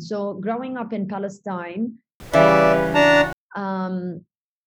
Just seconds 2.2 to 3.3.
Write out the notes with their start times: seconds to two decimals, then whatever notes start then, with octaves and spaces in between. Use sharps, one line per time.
2.33 C#3 E3 G3 B4 D5 E5
2.94 D4 F#4 A5 A#5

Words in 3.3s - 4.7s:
um,